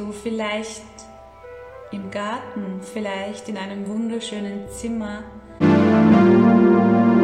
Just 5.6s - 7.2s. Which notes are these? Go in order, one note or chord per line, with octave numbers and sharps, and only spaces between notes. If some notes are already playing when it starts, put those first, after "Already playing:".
Already playing: G2 E3 A3 D4 F4
A2 G3 A#3 F4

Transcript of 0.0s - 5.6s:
du vielleicht im Garten, vielleicht in einem wunderschönen Zimmer